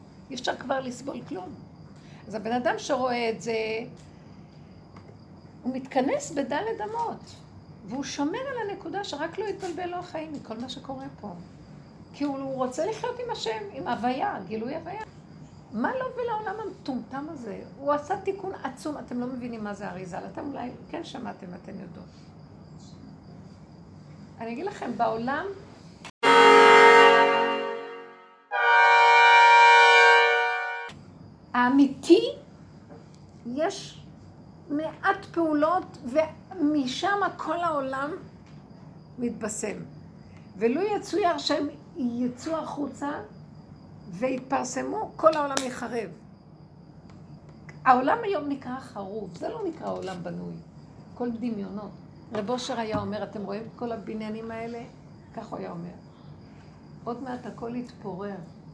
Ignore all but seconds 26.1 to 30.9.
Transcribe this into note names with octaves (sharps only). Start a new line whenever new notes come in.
C#3 F#3 G#3 A#3
A#4 C#5 D5 F#5 G5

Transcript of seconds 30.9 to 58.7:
האמיתי יש מעט פעולות, ומשם כל העולם מתבשם. ולו יצויר שהם יצאו החוצה ויתפרסמו, כל העולם יחרב. העולם היום נקרא חרוב, זה לא נקרא עולם בנוי, כל דמיונות. רב אושר היה אומר, אתם רואים את כל הבניינים האלה? כך הוא היה אומר. עוד מעט הכל יתפורר.